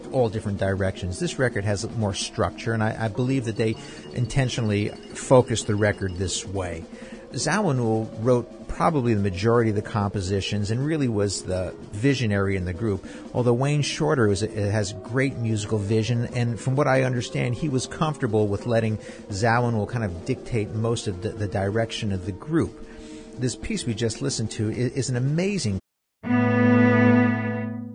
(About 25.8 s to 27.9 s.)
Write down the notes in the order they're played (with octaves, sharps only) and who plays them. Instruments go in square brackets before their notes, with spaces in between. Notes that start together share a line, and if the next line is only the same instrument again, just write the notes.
[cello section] A2 B3